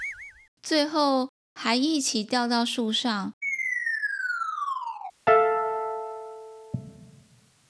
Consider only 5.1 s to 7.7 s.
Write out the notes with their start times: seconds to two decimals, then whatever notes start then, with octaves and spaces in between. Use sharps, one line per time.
5.27 A4 E5 F5 A5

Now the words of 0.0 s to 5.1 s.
最后还一起掉到树上。